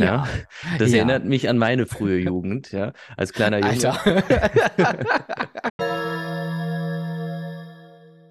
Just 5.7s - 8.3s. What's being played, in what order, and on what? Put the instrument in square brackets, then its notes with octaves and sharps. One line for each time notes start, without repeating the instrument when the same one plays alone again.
[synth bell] E3 A#4 C#5 F5 G#6 A6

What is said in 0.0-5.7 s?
Ja, ja? das ja. erinnert mich an meine frühe Jugend, ja, als kleiner Junge.